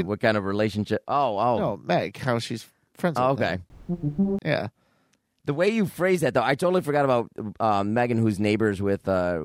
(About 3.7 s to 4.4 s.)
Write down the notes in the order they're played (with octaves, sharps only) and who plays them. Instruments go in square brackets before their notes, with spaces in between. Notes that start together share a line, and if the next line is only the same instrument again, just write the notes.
[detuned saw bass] F3
D3
G3